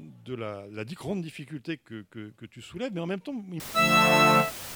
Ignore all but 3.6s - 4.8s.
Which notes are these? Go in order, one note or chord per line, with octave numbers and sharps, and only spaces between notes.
D3 F3 A3 E5 E6